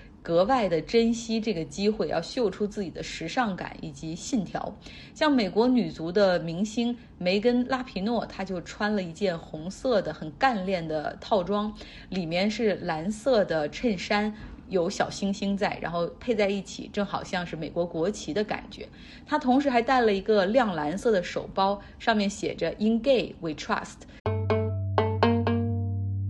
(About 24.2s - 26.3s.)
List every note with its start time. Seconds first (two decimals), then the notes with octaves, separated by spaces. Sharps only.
24.26 G2 A3
24.50 A3
24.98 A3
25.23 A#3
25.47 A#3
25.67 G#2
25.71 G2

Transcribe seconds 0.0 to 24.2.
格外的珍惜这个机会，要秀出自己的时尚感以及信条。像美国女足的明星梅根·拉皮诺，她就穿了一件红色的很干练的套装，里面是蓝色的衬衫，有小星星在，然后配在一起，正好像是美国国旗的感觉。她同时还带了一个亮蓝色的手包，上面写着 “In Gay We Trust”，